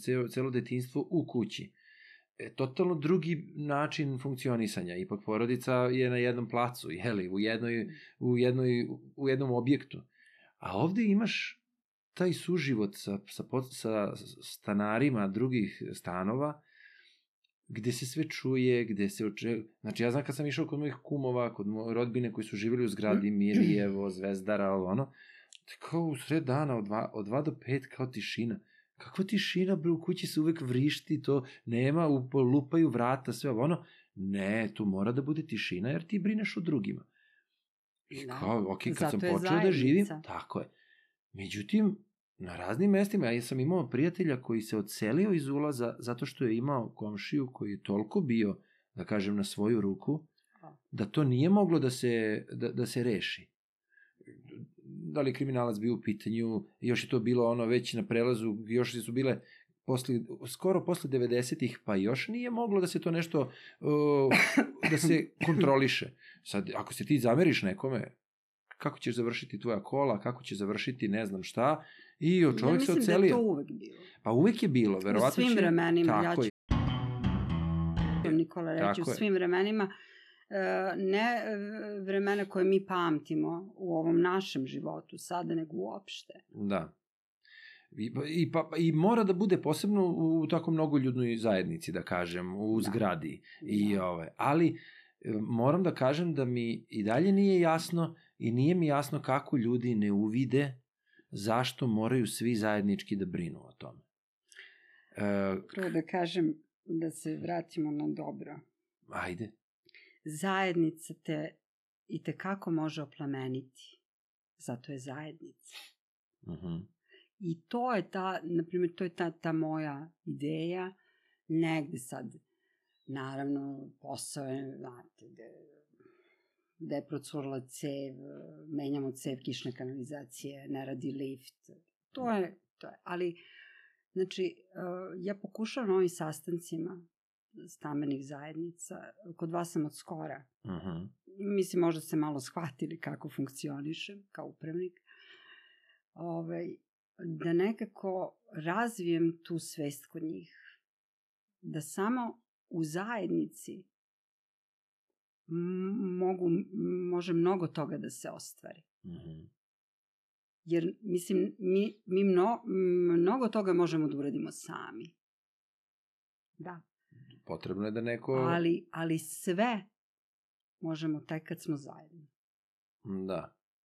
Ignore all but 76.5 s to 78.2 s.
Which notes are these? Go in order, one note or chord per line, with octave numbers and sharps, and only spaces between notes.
E2 A#2 C#3 C#4
B2
C2 F#2 A2
E2
A1 E2 D#3